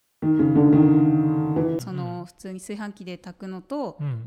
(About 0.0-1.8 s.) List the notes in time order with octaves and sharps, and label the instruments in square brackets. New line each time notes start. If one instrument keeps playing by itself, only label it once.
[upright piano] D#3
C#3
D3
D#3
E3